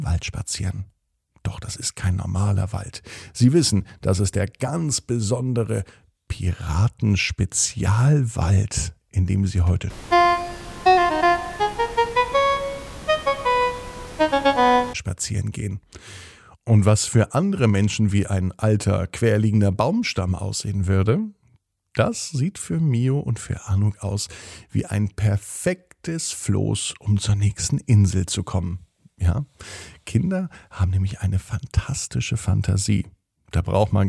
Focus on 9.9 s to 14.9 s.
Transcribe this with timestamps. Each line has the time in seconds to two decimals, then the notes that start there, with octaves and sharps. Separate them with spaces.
10.12 F4
10.86 F#4
10.98 F4
11.10 D#4
11.22 F4
11.60 G#4
11.79 A#4
11.97 A#4
12.16 B4
12.34 C#5
13.08 D#5
13.27 C#5
13.45 B4
14.20 D#4
14.32 C#4
14.45 C#4
14.57 B3